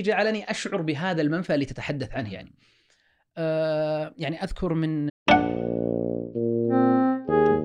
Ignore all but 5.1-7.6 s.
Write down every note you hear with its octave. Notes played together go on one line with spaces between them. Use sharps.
A#1 D4 F#5
A#2
C4
D#2 G#4